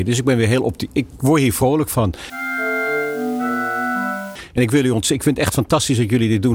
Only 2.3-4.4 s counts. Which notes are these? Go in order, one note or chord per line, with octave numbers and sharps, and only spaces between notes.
C4 F5 G5
A3
D3
B3
A#2 E5 F#5
B3
G3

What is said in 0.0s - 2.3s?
Dus ik ben weer heel op Ik word hier vrolijk van.